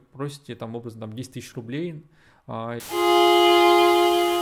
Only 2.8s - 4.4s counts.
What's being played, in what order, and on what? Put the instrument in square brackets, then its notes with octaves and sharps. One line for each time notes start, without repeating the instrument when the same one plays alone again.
[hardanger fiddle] F4 G#4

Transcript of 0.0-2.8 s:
просите там образно там 10 тысяч рублей, а,